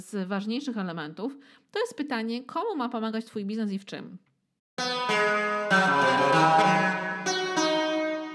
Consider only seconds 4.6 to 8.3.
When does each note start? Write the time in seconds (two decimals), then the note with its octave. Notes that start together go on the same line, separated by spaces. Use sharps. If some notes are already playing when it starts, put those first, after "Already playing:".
4.78 B3
5.09 G#3
5.71 F#3
5.87 C#3
6.02 B2
6.17 C#3
6.32 D#3
6.58 G#3
6.63 F#3
7.26 F#4
7.57 D#4